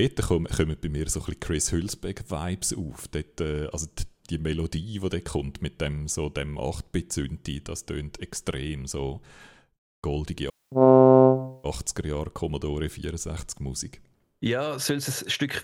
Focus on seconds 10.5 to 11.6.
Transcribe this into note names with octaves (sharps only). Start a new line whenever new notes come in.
C3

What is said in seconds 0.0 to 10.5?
dort kommen, kommen bei mir so ein bisschen Chris Hülsbeck-Vibes auf. Dort, äh, also die, die Melodie, die dort kommt mit dem, so dem 8-Bit-Synthi, das tönt extrem so goldige